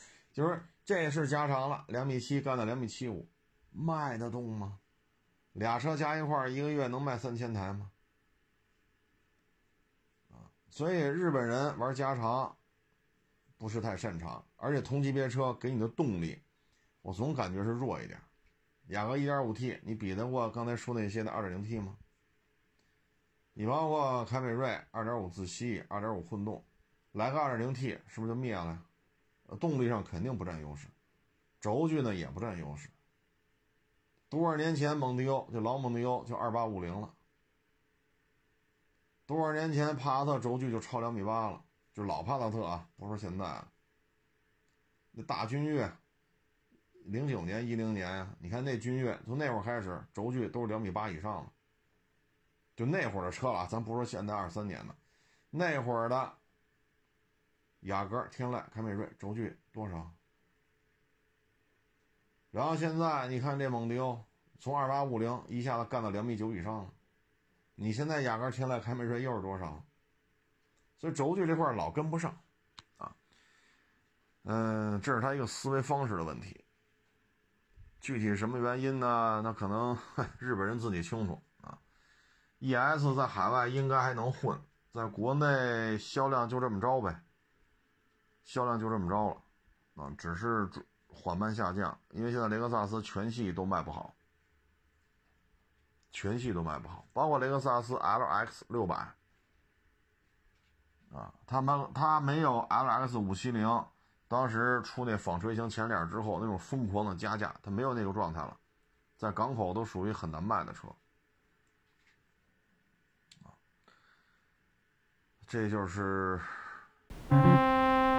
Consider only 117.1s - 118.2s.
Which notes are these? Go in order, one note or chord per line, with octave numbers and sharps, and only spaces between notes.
C#3 C4
C#3 F3